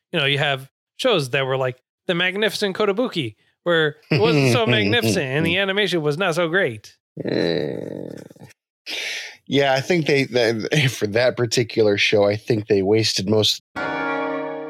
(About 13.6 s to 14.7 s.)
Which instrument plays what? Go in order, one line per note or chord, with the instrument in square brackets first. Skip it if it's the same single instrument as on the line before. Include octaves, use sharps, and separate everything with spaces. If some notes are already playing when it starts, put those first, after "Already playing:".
[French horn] D#3 [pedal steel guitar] C#4 [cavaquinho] A#4 F5 F#5 [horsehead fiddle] C#5 D5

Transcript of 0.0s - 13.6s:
you know you have shows that were like the magnificent Kotobuki where it wasn't so magnificent and the animation was not so great. Yeah, I think they, they for that particular show, I think they wasted most of